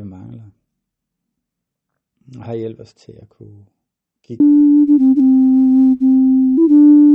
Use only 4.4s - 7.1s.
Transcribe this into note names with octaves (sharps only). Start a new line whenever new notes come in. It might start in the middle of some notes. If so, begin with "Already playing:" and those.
Already playing: D4
D4
C4
D4
C4
C4
E4
D4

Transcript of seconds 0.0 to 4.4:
vi mangler. Og her hjælp os til at kunne give